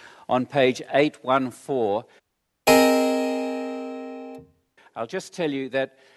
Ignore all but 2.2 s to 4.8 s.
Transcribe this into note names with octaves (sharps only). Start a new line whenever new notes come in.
C4 G#4 A#4 D#5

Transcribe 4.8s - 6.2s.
I'll just tell you that